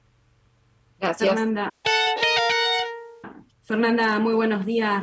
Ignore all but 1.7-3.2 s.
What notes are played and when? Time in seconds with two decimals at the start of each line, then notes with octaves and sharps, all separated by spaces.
1.86 A4 F#5
2.18 A#4
2.23 D#5
2.37 F5
2.50 F#5